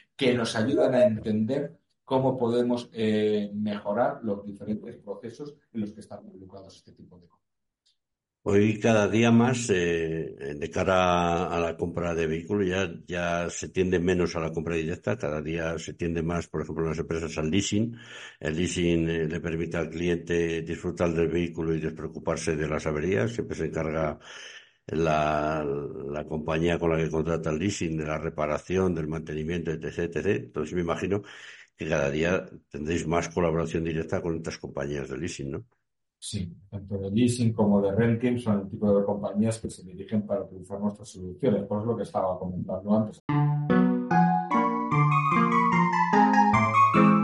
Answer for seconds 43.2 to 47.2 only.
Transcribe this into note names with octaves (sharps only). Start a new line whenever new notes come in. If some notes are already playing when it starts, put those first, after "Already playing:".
D3
F#3 B3
F3 F#5 G#5
A#3 D4 B5 C#6
D3 C6 D6
C#6 D#6
D#6
F3 A#3 C6 D6
B5 C#6
F3 A#5 C6
A5 B5
G#3 C4 G#5 A#5
G#5 A#5
A2 C6 D6
C#6 D#6
E3 G#3 C4 D6 E6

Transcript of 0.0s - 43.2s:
que nos ayudan a entender cómo podemos eh, mejorar los diferentes procesos en los que están involucrados este tipo de cosas. Hoy cada día más, eh, de cara a la compra de vehículos, ya, ya se tiende menos a la compra directa, cada día se tiende más, por ejemplo, en las empresas al leasing. El leasing eh, le permite al cliente disfrutar del vehículo y despreocuparse de las averías, siempre se encarga la, la compañía con la que contrata el leasing, de la reparación, del mantenimiento, etc, etc. Entonces me imagino que cada día tendréis más colaboración directa con estas compañías de leasing, ¿no? Sí, tanto de leasing como de renting son el tipo de compañías que se dirigen para utilizar nuestras soluciones. Por eso lo que estaba comentando antes.